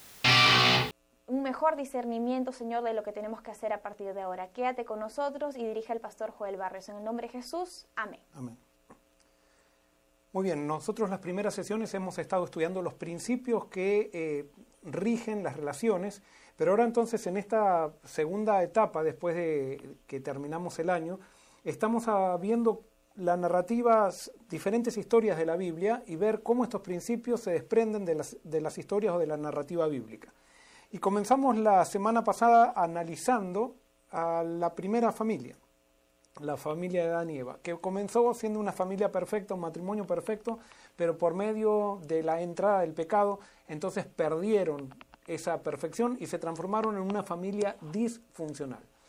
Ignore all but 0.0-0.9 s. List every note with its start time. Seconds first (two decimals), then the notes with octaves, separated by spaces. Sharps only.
0.25 B2 G4
0.45 B1